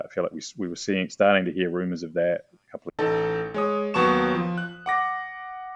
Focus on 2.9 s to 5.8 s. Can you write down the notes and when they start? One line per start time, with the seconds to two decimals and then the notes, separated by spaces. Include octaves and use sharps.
2.99 A1 D#4 A4 A5
3.54 G#3 C#5 D#6
3.94 D#2 F#3 B3 A5 C#6 E7
4.35 F3
4.58 F#6
4.86 F#5 D6 A#6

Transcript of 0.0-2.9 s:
I feel like we, we were seeing starting to hear rumors of that a couple